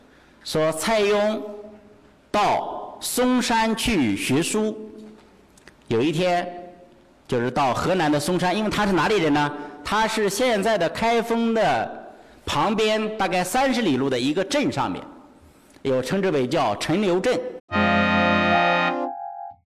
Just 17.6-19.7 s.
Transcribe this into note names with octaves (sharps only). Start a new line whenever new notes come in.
F#2 F3 G#3 C4 D4 F4 D#5
F5 G5 G#5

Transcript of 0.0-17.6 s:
说蔡邕到嵩山去学书，有一天。就是到河南的嵩山，因为他是哪里人呢？他是现在的开封的旁边，大概三十里路的一个镇上面，有称之为叫陈留镇，